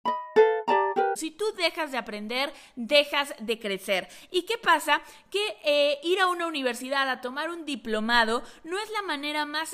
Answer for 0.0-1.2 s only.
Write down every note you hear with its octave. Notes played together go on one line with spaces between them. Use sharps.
D#5 B5
A4 B4 F5
G4 D5 A5 A#5
G4 A#4 B4